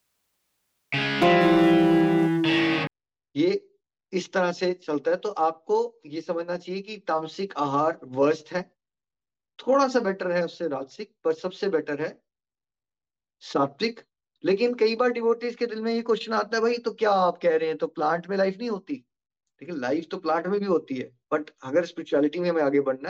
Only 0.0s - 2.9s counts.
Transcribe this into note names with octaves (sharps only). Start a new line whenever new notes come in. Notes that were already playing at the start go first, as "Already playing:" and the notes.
C#3 G#3
E3 F3 G3 F4
E4
D#3 C#4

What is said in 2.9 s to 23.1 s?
ये इस तरह से चलता है। तो आपको ये समझना चाहिए कि तामसिक आहार वर्स्ट है। थोड़ा सा बेटर है उससे राजसिक, पर सबसे बेटर है सात्विक। लेकिन कई बार डिवोटीज के दिल में ये क्वेश्चन आता है, भाई तो क्या आप कह रहे हैं? तो प्लांट में लाइफ नहीं होती। है लाइफ तो प्लांट में भी होती है। बट अगर स्पिरिचुअलिटी में हमें आगे बढ़ना